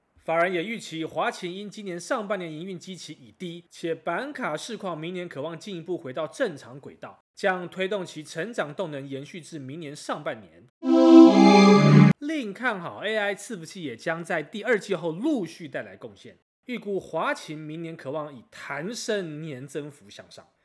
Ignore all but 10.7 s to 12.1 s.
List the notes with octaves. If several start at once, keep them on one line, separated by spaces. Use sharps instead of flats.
C4 E4
G3 G#4 G#5 D6 C7
D3 F#3 G#3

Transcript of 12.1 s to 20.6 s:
另看好 AI 伺服器也将在第二季后陆续带来贡献，预估华勤明年可望以弹升年增幅向上。